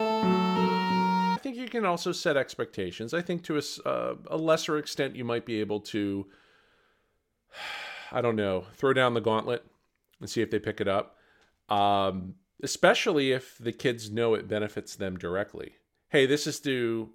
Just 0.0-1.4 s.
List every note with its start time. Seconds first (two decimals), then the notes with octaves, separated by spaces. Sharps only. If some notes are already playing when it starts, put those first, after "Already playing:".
Already playing: A3 A4
0.23 F#3
0.56 F#3 A#4
0.90 F#3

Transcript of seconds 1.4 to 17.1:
think you can also set expectations. I think to a, uh, a lesser extent, you might be able to, I don't know, throw down the gauntlet and see if they pick it up. Um, especially if the kids know it benefits them directly. Hey, this is to,